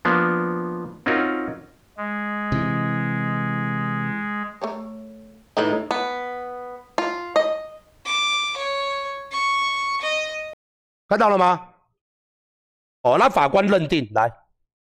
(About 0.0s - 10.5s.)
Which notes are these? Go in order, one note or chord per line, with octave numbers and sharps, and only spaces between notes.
F3 A#3 B3 D4
C4 C#4 D#4 F4 F#4 A#4
G#3
C3 E3
A3 A#4 C#5
A2 D#3 D#4 E4 B4
B3
F4
D#5
D6
C#5
C#6
D#5